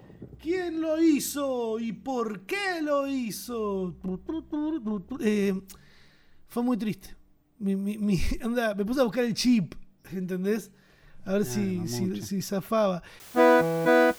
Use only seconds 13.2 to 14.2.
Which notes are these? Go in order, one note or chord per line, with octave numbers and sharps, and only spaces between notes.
B3 E4 B4
E3
B3 E4 B4